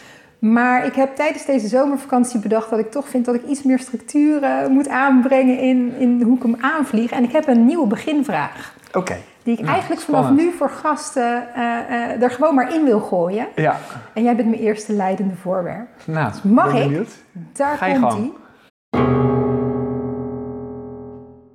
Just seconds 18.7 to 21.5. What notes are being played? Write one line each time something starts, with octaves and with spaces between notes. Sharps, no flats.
E1 C3 C#4 G#4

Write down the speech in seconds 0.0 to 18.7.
Maar ik heb tijdens deze zomervakantie bedacht dat ik toch vind dat ik iets meer structuur eh, moet aanbrengen in, in hoe ik hem aanvlieg. En ik heb een nieuwe beginvraag. Oké. Die ik Nou, eigenlijk vanaf spannend. nu voor gasten eh, eh, er gewoon maar in wil gooien. Ja, En jij bent mijn eerste leidende voorwerp. nou, mag ben ik? benieuwd. Daar Ga je komt ie.